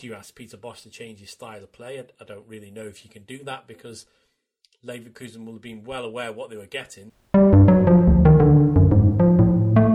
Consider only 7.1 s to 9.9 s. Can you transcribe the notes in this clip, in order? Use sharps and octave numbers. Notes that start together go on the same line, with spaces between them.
G3
G2
F#3
F3
D2
D#3
D3
F#2
G#2
F3
A2
A3